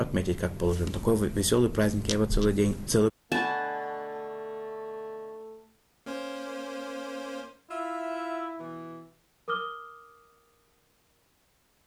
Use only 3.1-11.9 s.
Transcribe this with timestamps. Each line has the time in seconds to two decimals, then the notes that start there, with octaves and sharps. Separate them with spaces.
3.32 B2 D3 A3 B4 F#5 G#5 A5
6.06 A#3 C#4 C5
7.70 E4 F4 E5
8.59 B2 E3
9.48 A#4 D6 D#6 F6 G7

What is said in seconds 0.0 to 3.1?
отметить, как положено. Такой веселый праздник, я его целый день, целый